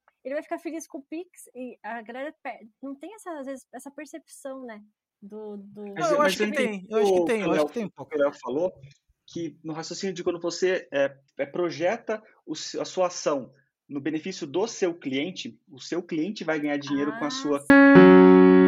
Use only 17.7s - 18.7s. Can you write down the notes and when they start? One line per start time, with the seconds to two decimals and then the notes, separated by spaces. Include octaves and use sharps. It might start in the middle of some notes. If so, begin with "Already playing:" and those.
Already playing: C#4
17.95 F#3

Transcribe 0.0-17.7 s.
Ele vai ficar feliz com o Pix e a galera não tem essa, às vezes, essa percepção, né? Do, do... Mas, eu, acho que tem, eu acho que tem, eu acho que tem. O Léo falou que no raciocínio de quando você é, é projeta o, a sua ação no benefício do seu cliente, o seu cliente vai ganhar dinheiro ah, com a sua,